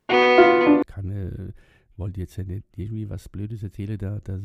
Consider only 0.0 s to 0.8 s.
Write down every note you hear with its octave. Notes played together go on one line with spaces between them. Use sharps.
B3 F#4
F4
D4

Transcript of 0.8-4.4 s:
keine, wollte jetzt ja nicht irgendwie was Blödes erzählen da, dass